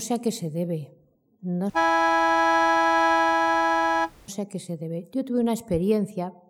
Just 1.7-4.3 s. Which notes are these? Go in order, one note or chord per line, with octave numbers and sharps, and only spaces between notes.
E4 G#5